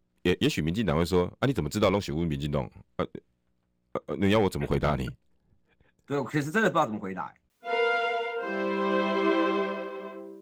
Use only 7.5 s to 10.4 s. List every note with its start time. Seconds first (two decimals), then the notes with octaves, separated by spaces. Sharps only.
7.66 A#4 B4 F5
8.41 G3 E4 C5